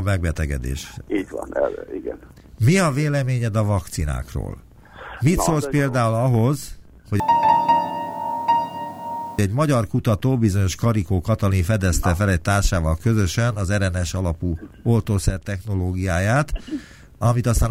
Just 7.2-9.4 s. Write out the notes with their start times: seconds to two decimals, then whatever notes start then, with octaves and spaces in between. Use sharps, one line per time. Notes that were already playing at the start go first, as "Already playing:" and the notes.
Already playing: A5
7.28 A#5
7.43 A5
7.48 A#5
7.68 A#5
8.48 A#5